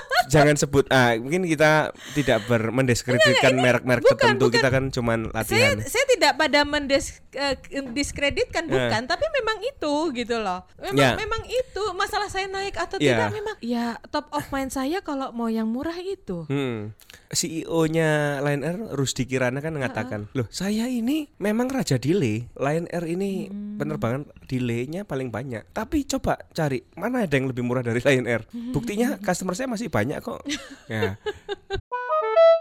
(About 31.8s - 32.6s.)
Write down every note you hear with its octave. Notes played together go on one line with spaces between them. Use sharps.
B4
D#5
A4
E5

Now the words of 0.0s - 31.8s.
jangan sebut ah mungkin kita tidak ber mendiskreditkan merek-merek tertentu bukan. kita kan cuman saya latihan saya tidak pada mendiskreditkan Ya. bukan tapi memang itu gitu loh memang Ya. memang itu masalah saya naik atau Ya. tidak memang ya top of mind saya kalau mau yang murah itu Hmm. CEO-nya Lion Air Rusdi Kirana kan mengatakan, "Loh, saya ini memang raja delay. Lion Air ini Hmm. penerbangan delaynya paling banyak. Tapi coba cari mana ada yang lebih murah dari Lion Air. Buktinya customer saya masih banyak kok." ya.